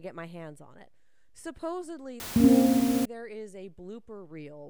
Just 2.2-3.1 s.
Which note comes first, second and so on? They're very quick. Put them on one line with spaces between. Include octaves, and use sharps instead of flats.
A#3 C#4 C4